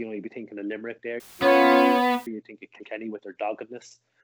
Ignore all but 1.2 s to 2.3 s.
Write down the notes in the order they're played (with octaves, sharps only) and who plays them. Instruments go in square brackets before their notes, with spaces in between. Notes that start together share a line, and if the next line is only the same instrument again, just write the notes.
[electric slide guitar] B3 [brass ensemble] C#4 F4 [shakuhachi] C#5